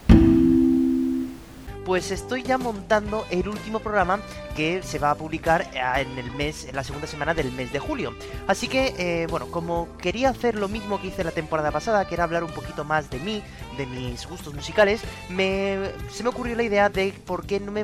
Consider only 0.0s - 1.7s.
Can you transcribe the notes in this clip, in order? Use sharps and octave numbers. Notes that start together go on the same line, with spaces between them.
C4 E4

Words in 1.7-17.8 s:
pues estoy ya montando el último programa que se va a publicar eh, en el mes, en la segunda semana del mes de julio. Así que, eh, bueno, como quería hacer lo mismo que hice la temporada pasada, que era hablar un poquito más de mí, de mis gustos musicales, me, se me ocurrió la idea de por qué no me